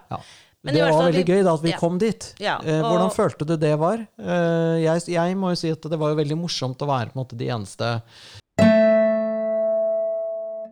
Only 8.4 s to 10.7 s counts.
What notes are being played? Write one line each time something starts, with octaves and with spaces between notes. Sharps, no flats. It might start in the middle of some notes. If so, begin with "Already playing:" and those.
A3 E5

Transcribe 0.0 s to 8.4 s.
Ja. Men det var veldig vi- gøy da at vi ja. kom dit. Ja, eh, og- hvordan følte du det var? Eh, jeg, jeg må jo si at det var jo veldig morsomt å være på en måte de eneste